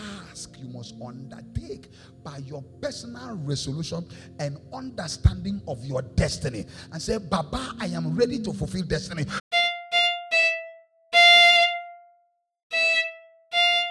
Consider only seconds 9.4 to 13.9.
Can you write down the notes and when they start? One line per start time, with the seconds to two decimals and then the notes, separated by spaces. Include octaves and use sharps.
9.52 F5
9.92 F5
10.32 E5
11.13 F5
12.73 E5
13.53 F5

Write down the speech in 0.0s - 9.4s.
task you must undertake by your personal resolution and understanding of your destiny. And say, Baba, I am ready to fulfill destiny.